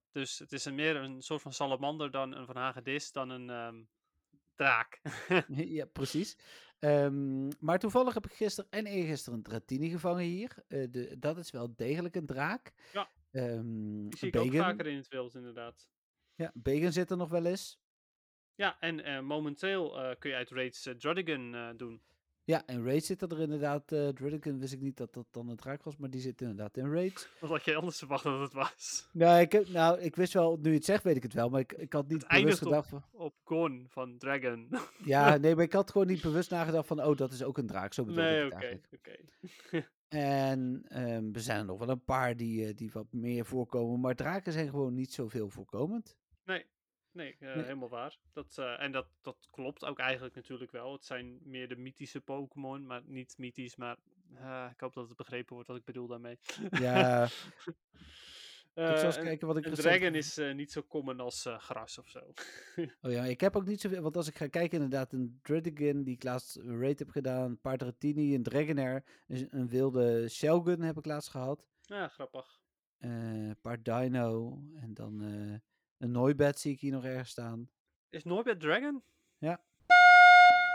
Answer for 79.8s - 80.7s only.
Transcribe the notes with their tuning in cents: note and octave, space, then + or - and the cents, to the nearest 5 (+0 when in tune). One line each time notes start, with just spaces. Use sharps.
F5 +45